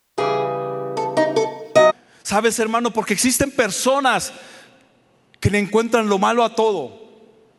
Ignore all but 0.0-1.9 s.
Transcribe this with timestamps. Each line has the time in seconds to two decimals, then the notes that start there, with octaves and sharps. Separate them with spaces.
0.18 C#3 E3 G3 G#4
0.97 A4
1.17 D#4
1.36 A4
1.75 F#3 D#5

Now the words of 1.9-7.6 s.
¿Sabes, hermano? Porque existen personas que le encuentran lo malo a todo.